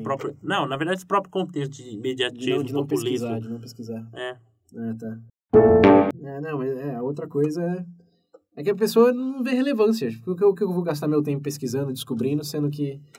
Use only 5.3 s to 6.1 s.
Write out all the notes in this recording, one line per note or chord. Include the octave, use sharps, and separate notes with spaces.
G2 A#2 A3 E4 A4
F2
G2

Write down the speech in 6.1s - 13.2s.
É, não, mas é, a outra coisa é, é que a pessoa não vê relevância. O que, eu, o que eu vou gastar meu tempo pesquisando, descobrindo, sendo que